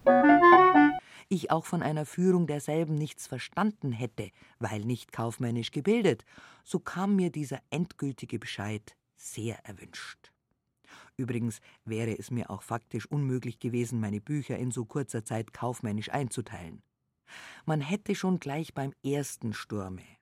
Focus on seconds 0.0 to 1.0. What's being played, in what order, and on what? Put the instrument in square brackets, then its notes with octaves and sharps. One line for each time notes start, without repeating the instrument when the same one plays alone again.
[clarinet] B3 [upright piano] C#5
[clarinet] D4
[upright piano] F5
[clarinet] F4
[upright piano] F#5
[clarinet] F#4
[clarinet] D4 [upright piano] F#5